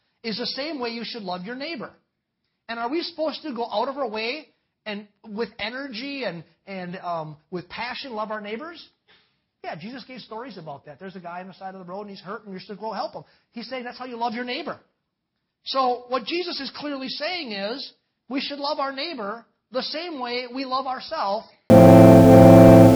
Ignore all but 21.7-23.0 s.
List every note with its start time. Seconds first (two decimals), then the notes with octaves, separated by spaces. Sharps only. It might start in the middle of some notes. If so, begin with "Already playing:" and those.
Already playing: A2 F3 A3 C4
22.23 A2 F3 A3 C4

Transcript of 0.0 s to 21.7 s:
is the same way you should love your neighbor. And are we supposed to go out of our way and with energy and, and um, with passion love our neighbors? Yeah, Jesus gave stories about that. There's a guy on the side of the road and he's hurt and you're supposed to go help him. He's saying that's how you love your neighbor. So what Jesus is clearly saying is we should love our neighbor the same way we love ourselves.